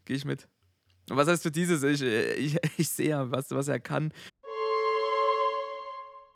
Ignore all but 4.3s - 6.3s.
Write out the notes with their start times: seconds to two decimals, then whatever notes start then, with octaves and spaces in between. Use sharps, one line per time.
4.47 A4 C#5 C6